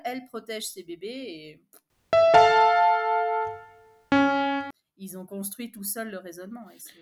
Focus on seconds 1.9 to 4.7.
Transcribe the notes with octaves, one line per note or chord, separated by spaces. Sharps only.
E5
A4 F5 A5
C#4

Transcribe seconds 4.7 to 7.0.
ils ont construit tout seul le raisonnement et